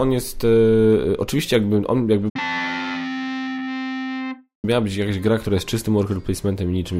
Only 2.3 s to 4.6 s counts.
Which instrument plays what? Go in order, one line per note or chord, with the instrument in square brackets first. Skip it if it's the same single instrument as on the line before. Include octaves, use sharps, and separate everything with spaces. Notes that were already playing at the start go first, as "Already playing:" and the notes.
[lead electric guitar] C4 A5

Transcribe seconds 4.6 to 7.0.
miała być jakaś gra, która jest czystym worker placementem i niczym